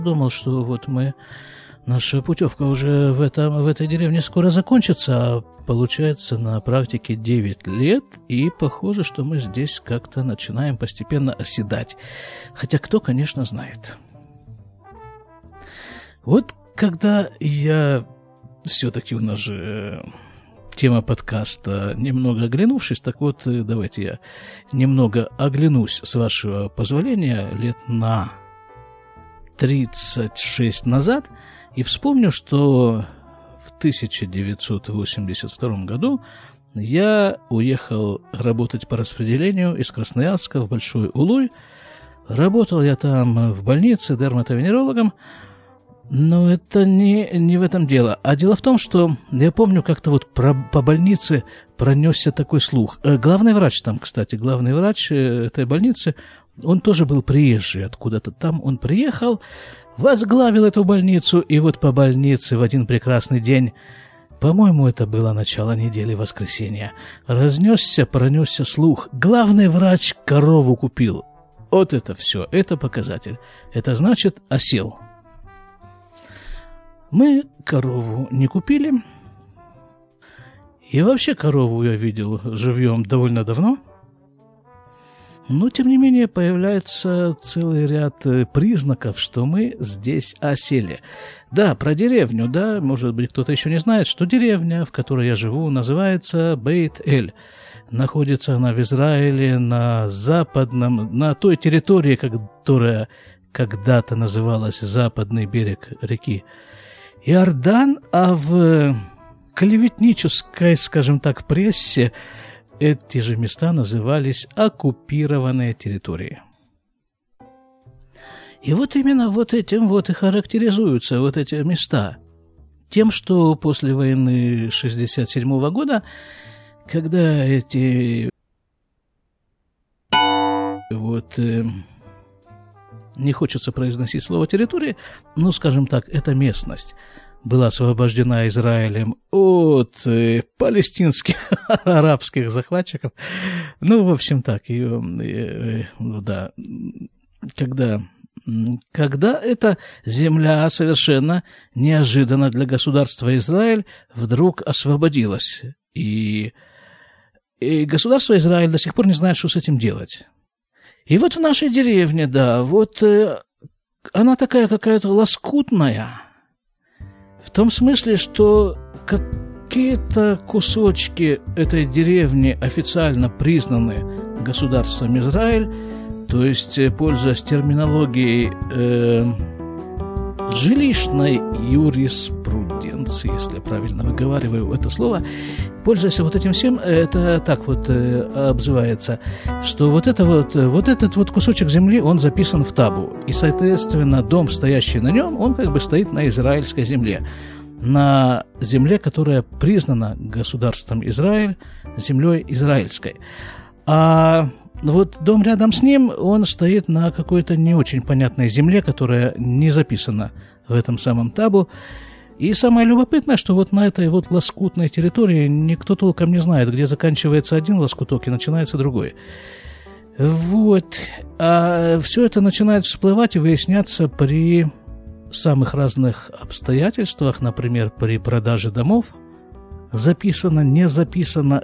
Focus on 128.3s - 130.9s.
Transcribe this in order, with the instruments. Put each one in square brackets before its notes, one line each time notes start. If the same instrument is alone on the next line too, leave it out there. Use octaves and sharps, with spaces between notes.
[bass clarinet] G2 [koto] F#5 [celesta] A5 B5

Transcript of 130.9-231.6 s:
вот... Э, не хочется произносить слово территории, ну, скажем так, это местность– была освобождена Израилем от э, палестинских арабских захватчиков. Ну, в общем, так, ее, э, да, когда, когда эта земля совершенно неожиданно для государства Израиль вдруг освободилась. И, и государство Израиль до сих пор не знает, что с этим делать. И вот в нашей деревне, да, вот э, она такая какая-то лоскутная– в том смысле, что какие-то кусочки этой деревни официально признаны государством Израиль, то есть, э, пользуясь терминологией э, жилищной юриспруденции, если я правильно выговариваю это слово, пользуясь вот этим всем, это так вот э, обзывается, что вот, это вот, вот этот вот кусочек земли, он записан в табу, и, соответственно, дом, стоящий на нем, он как бы стоит на израильской земле. На земле, которая признана государством Израиль, землей израильской. А вот дом рядом с ним, он стоит на какой-то не очень понятной земле, которая не записана в этом самом табу. И самое любопытное, что вот на этой вот лоскутной территории никто толком не знает, где заканчивается один лоскуток и начинается другой. Вот. А все это начинает всплывать и выясняться при самых разных обстоятельствах, например, при продаже домов. Записано, не записано,